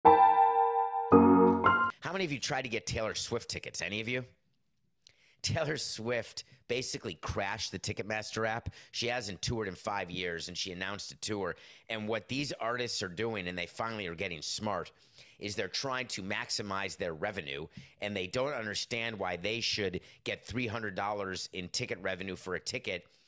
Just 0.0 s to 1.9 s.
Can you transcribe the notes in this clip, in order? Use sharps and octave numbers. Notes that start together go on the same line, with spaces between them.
A#4 G5 A5 B5
F#2 A#3 D#6
C6 F6